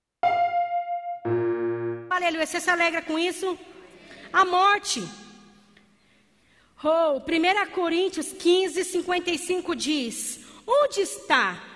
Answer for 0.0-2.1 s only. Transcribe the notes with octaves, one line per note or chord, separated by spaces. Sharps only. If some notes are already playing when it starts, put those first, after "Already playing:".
F5
A#2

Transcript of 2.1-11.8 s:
aleluia. Você se alegra com isso? A morte. Oh, 1 Coríntios 15, 55 diz: Onde está,